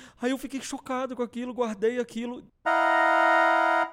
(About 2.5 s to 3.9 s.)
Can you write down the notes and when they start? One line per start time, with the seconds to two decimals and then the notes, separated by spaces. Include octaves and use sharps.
2.66 E4 D#5 F5 F#5 A#5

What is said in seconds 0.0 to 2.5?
Aí eu fiquei chocado com aquilo, guardei aquilo.